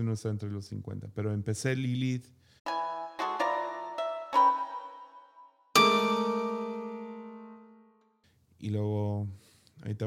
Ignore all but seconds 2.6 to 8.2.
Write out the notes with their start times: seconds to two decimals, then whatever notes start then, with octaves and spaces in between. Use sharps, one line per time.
2.66 E3 G#5
3.19 G#3 F#4 G#4 A4
3.39 E3 F4 D5 A#5
3.98 E5
4.33 C#4 A#4 B4 G5
5.75 G#3 A3 A#4 D6